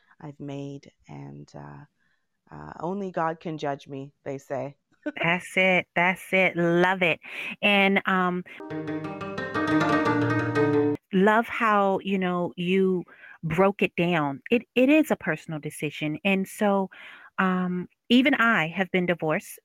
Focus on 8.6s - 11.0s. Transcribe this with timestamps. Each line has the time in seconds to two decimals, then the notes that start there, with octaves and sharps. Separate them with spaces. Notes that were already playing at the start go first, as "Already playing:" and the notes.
Already playing: D#4 G4
8.70 D#3
8.87 D#3
9.04 G3
9.21 G3
9.38 C4
9.54 A#3 D#4
9.67 D#3 D#4
9.80 D4 F4
9.89 A#3 D#4
10.05 A#2 D4
10.21 A#2
10.30 D#4
10.39 A#2
10.55 D3 D#4
10.73 D3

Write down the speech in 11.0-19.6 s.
love how you know you broke it down. It it is a personal decision, and so um, even I have been divorced.